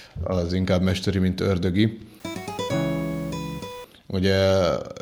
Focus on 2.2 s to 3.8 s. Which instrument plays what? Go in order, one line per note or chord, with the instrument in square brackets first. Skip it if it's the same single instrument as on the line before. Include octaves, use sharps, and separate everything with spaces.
[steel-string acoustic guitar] E4
F#4
G#4
B4
[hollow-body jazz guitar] C#2 C#3 E3 [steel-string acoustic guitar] C#5
[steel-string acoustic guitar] B4
B4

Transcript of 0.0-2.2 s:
az inkább mesteri, mint ördögi.